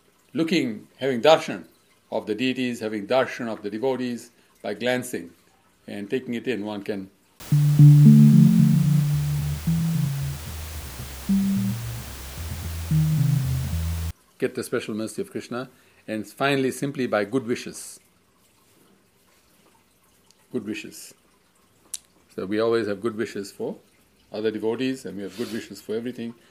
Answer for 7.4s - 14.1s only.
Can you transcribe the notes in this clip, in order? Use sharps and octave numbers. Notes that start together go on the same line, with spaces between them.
D3
D3
A3
F3
D3
D3
D#2
D#2
E3
C#3
D#2
D#2
C2
C2
G3
A#2
C2
C2
E2
E2
D#3
C3
E2
E2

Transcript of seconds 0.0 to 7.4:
looking, having darshan of the deities, having darshan of the devotees, by glancing and taking it in, one can